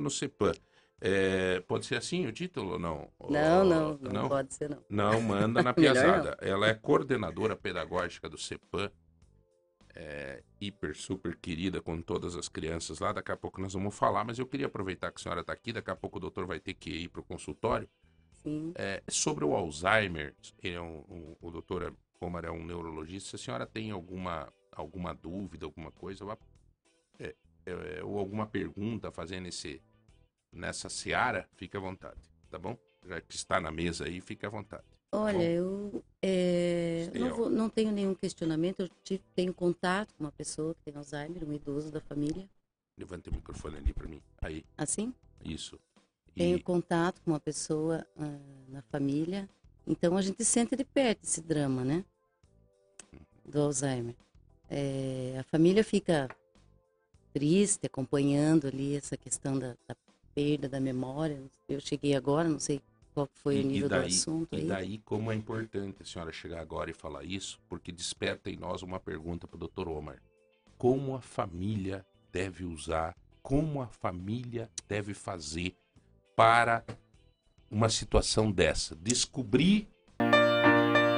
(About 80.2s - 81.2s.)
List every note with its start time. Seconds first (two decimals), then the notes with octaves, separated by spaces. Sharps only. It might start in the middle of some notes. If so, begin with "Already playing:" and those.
Already playing: A#2 A#3 D4
80.33 D5
80.64 A#2 A#3 D4
80.95 D5